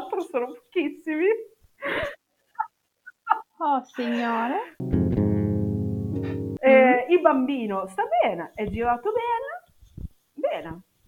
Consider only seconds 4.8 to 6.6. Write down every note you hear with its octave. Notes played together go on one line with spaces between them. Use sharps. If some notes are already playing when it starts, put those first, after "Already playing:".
Already playing: C3 D#3 F#3
F2 G#2
A#2
F2 G#2
D#3 G#3 C#4 F#4 A#4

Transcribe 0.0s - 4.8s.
sono pochissimi. Oh signore.